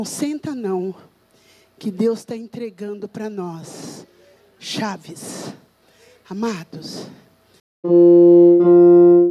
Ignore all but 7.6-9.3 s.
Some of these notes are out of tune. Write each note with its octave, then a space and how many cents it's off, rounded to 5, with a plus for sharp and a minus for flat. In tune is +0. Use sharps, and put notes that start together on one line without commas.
F3 -15
F3 +0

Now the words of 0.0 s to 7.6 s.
senta, não. Que Deus está entregando para nós chaves. Amados,